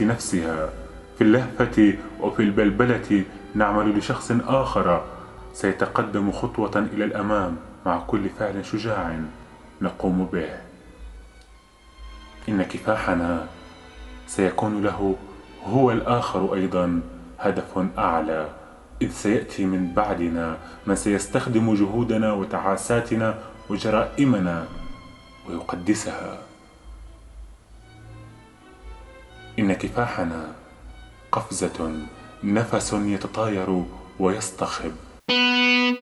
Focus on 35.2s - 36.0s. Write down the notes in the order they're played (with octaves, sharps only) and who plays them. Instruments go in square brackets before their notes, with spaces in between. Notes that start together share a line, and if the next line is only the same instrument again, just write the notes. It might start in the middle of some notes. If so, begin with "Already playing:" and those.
[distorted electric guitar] B3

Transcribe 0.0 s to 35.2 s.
نفسها. في اللهفة وفي البلبلة نعمل لشخص آخر. سيتقدم خطوة إلى الأمام مع كل فعل شجاع نقوم به. إن كفاحنا سيكون له هو الآخر أيضا هدف أعلى إذ سيأتي من بعدنا من سيستخدم جهودنا وتعاساتنا وجرائمنا ويقدسها. إن كفاحنا قفزة نفس يتطاير ويصطخب